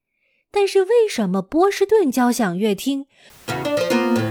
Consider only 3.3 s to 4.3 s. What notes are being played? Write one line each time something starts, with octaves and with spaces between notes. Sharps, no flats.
E2 C#3 F#4
D4
F3 C5
A#3 B3 F4
D2 A2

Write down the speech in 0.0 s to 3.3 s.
但是为什么波士顿交响乐厅